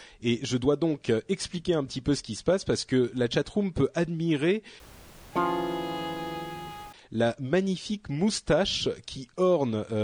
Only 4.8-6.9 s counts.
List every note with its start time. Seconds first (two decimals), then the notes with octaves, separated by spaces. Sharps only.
5.36 D#2 E3 F3 C#4 F4 G#4